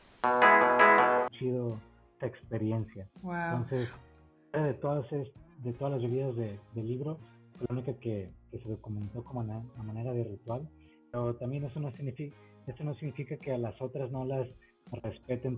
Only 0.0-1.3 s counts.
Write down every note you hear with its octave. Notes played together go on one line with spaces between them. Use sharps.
B2
G#3 B3 E4 G#4
B2
G#3 B3 E4 G#4
B2